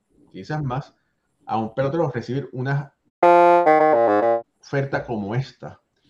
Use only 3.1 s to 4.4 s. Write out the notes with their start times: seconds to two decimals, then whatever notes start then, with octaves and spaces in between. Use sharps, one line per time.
3.22 F3
3.66 D#3
3.80 D#3
3.94 A#2
4.08 G#2
4.22 A#2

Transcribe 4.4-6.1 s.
oferta como esta